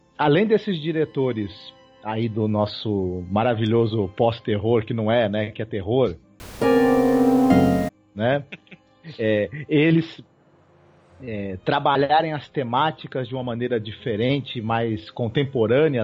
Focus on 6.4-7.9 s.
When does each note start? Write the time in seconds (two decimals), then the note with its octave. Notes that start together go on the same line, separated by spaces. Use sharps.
6.61 C#3 B3 C4 A#4 D5 G#5
7.50 F#1 F#3 A3 D#5 F5